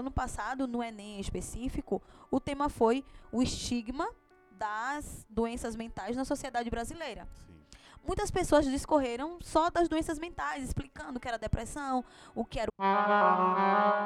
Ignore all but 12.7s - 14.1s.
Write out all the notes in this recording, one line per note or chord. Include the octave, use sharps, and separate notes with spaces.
G3
G#3
G#3
F#3
F#3
G3
G#3